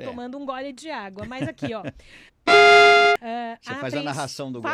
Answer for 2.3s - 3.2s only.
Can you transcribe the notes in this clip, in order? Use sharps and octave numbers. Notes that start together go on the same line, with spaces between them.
G#4 F5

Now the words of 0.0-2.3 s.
tomando um gole de água. Mas aqui, ó... Uh,